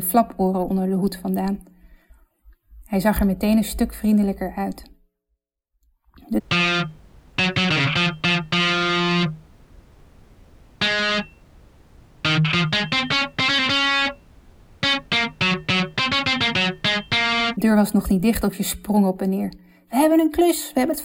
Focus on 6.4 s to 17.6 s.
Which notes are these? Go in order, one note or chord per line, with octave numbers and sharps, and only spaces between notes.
F3
F#3
F#3
D#3
C#3
F3
F3
F3
G#3
D#3
F3
G#3
C4
C#4
C4
C#4
C4
C#4
C#4
A#3
F#3
F#3
C4
C#4
C4
A#3
F#3
G#3
A#3